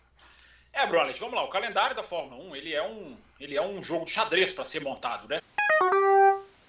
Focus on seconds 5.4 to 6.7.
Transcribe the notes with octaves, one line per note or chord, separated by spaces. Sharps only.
G#5
D#5
F#4
G4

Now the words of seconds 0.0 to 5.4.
É, Brolet, vamos lá. O calendário da Fórmula 1 ele é um, ele é um jogo de xadrez para ser montado, né?